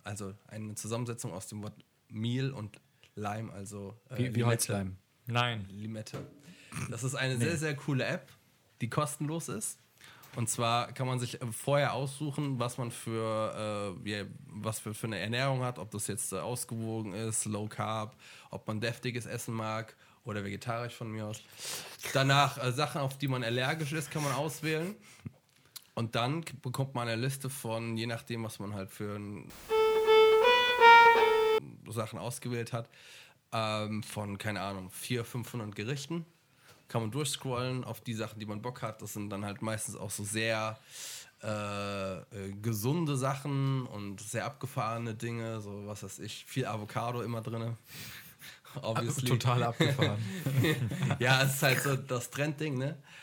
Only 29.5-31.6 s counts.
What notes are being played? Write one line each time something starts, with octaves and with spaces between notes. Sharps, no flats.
A4
A4
B4
A#4
A4